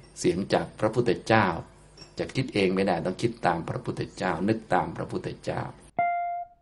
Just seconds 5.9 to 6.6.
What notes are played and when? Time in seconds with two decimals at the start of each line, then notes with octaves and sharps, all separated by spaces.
5.99 F5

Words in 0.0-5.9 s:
เสียงจากพระพุทธเจ้าจะคิดเองไม่ได้ต้องคิดตามพระพุทธเจ้า นึกตามพระพุทธเจ้า